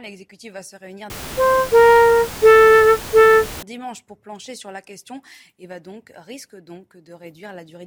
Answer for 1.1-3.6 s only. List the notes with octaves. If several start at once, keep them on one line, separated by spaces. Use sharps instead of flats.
C5
A#4
A4
A4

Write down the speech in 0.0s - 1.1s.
l'exécutif va se réunir